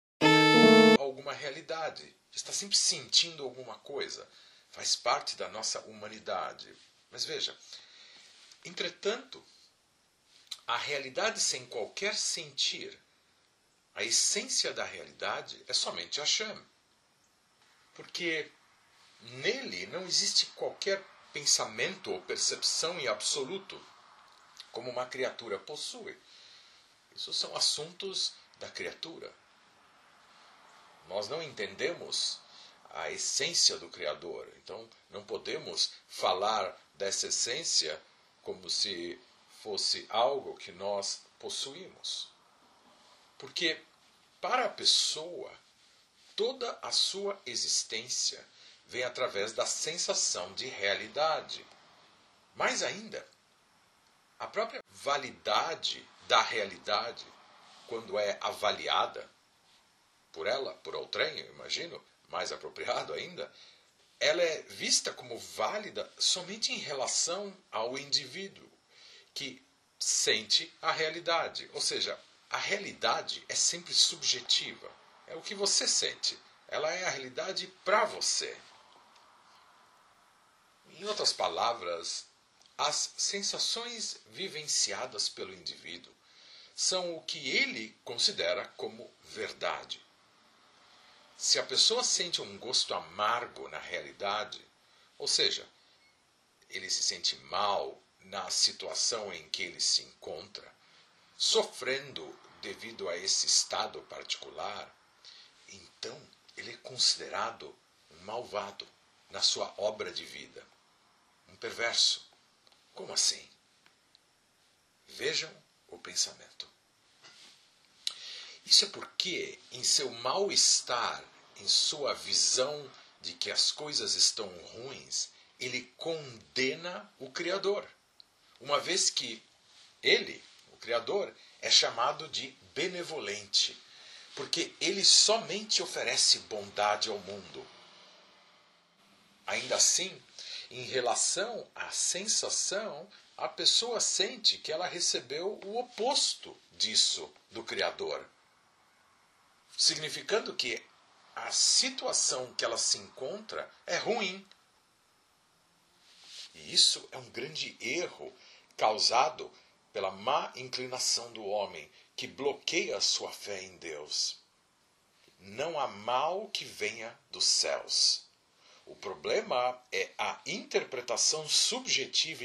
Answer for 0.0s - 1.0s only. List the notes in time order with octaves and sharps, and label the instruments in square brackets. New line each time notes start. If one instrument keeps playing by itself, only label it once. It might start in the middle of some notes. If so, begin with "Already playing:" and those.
[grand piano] D#3 [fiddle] A4
[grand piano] A#3
A3